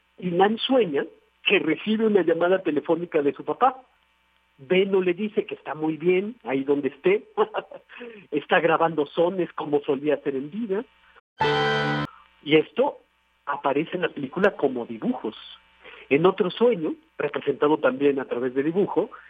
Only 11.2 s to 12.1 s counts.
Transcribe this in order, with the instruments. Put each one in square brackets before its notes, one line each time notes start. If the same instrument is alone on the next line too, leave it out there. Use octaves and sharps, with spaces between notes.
[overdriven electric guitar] D2 D3 [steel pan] A4 A5 [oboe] B4 [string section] G5 G6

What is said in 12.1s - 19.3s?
y esto aparece en la película como dibujos. En otro sueño, representado también a través de dibujo,